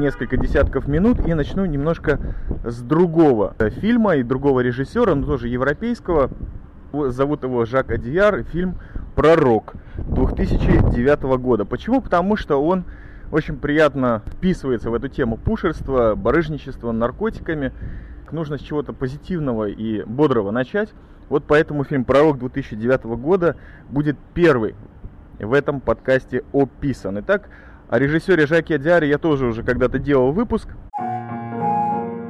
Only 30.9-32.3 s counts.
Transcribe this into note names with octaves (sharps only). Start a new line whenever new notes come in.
G#5
A#2 F#5
A#2
A#3
F3 G#3 G#5
F#3 A#3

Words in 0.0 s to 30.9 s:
несколько десятков минут и начну немножко с другого фильма и другого режиссера, но тоже европейского. Зовут его Жак Адияр, фильм «Пророк» 2009 года. Почему? Потому что он очень приятно вписывается в эту тему пушерства, барыжничества, наркотиками. Нужно с чего-то позитивного и бодрого начать. Вот поэтому фильм «Пророк» 2009 года будет первый в этом подкасте описан. Итак, о режиссере Жаке Диаре я тоже уже когда-то делал выпуск,